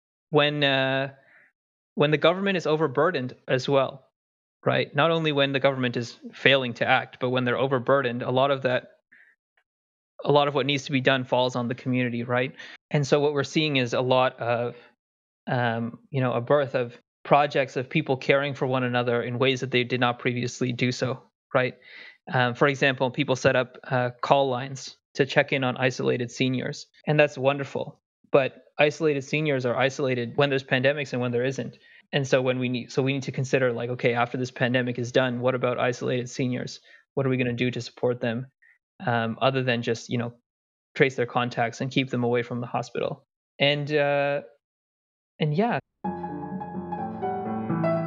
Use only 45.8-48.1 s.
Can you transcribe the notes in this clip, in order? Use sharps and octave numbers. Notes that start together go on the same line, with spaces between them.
F2 G#5
G#5
D3
G#5
F2
G#5
F2
G#5
A2 G5
G3 F#5
A2
E3
E5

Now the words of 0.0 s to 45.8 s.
when uh, when the government is overburdened as well, right? Not only when the government is failing to act, but when they're overburdened, a lot of that, a lot of what needs to be done falls on the community, right? And so what we're seeing is a lot of, um, you know, a birth of projects of people caring for one another in ways that they did not previously do so, right? Um, for example, people set up uh, call lines to check in on isolated seniors, and that's wonderful. But isolated seniors are isolated when there's pandemics and when there isn't. And so when we need, so we need to consider like, okay, after this pandemic is done, what about isolated seniors? What are we going to do to support them, um, other than just you know trace their contacts and keep them away from the hospital? And uh, and yeah,